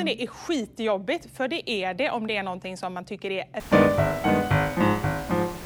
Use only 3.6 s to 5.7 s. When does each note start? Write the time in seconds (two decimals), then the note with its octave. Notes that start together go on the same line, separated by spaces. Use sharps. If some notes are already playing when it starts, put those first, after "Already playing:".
3.71 G2 D#3 G#3 B3 D5
3.98 G#1 E5
4.24 G2 D#3 G#3 B3 F#5
4.51 G#1
4.77 G#2 F3
5.03 G#1
5.29 G#2 F3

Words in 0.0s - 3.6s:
det är skitjobbigt, för det är det om det är någonting som man tycker är